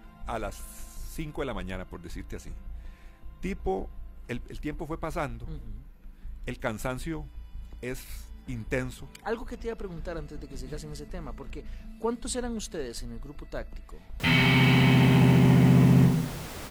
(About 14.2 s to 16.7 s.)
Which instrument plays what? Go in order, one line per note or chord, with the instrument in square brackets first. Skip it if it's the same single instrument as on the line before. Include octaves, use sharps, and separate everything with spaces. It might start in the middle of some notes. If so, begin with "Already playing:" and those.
[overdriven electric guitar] E2 C3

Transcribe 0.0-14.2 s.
a las 5 de la mañana, por decirte así. Tipo, el, tiempo fue pasando el cansancio es intenso. Algo que te iba a preguntar antes de que sigas en ese tema, porque ¿cuántos eran ustedes en el grupo táctico?